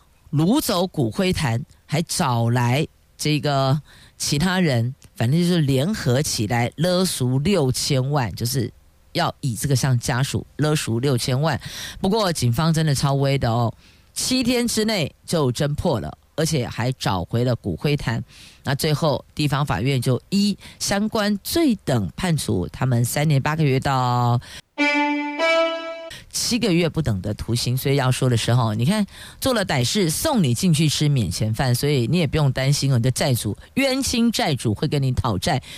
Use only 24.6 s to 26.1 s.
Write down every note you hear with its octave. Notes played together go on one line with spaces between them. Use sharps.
D4
E4